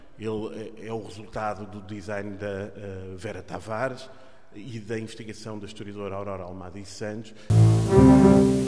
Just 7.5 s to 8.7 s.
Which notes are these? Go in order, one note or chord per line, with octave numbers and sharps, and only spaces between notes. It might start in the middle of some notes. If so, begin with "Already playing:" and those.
Already playing: A1 A2
D2 C3 G3